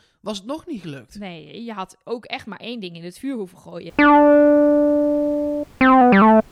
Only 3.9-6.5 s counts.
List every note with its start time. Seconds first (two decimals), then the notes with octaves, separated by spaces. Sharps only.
3.99 D4
5.81 C4
6.01 B3
6.12 G3
6.22 A3